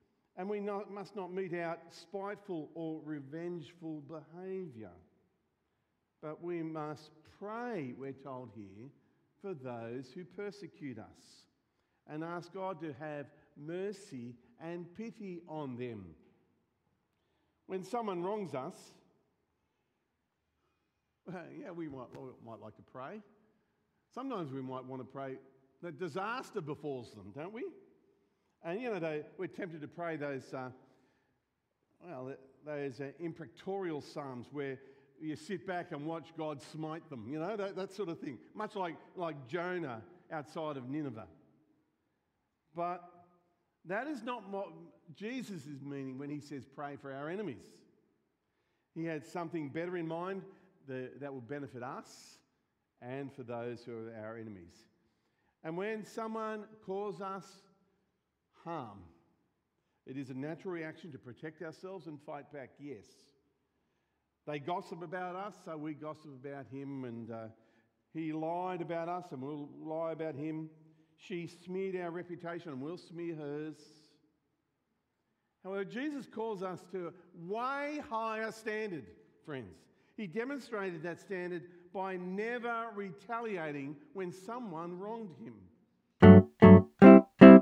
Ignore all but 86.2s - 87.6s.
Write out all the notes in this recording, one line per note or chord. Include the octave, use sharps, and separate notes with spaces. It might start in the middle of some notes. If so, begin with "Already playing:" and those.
G2 F#3 A3
G2 F#3 A3
G3 C4 E4
G3 C4 E4